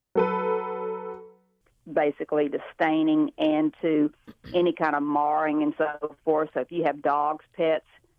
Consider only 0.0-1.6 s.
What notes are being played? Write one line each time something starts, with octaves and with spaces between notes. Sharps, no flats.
F#3 A4 B4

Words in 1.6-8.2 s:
basically to staining and to any kind of marring and so forth. So if you have dogs, pets,